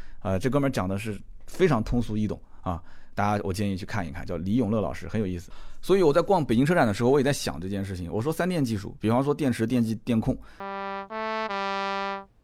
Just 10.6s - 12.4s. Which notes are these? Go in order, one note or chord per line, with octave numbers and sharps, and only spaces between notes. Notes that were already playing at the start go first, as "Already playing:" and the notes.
Already playing: G3
A3
G3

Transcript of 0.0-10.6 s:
啊，这哥们讲的是非常通俗易懂啊，大家我建议去看一看，叫李永乐老师，很有意思。所以我在逛北京车展的时候，我也在想这件事情。我说三电技术，比方说电池、电机、电控